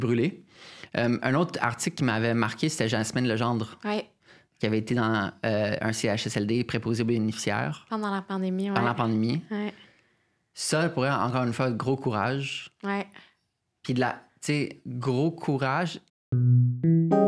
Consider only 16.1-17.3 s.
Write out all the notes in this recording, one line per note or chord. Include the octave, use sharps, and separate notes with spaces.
B2
E3
G3 C#4 G#4 D#5 G5